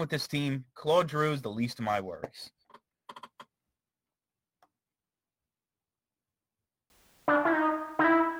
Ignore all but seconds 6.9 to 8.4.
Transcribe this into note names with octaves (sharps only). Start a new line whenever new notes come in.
D4
E4
D#4
D#4
E4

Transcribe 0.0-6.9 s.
with this team, Claude Giroux is the least of my worries.